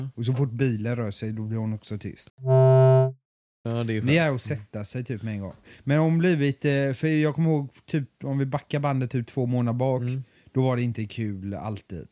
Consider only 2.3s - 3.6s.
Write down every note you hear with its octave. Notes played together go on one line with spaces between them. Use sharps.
C3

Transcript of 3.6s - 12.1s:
Ja, det är det är att sätta sig typ med en gång. Men hon blivit, för jag kommer ihåg typ om vi backar bandet typ två månader bak. Mm. Då var det inte kul alltid.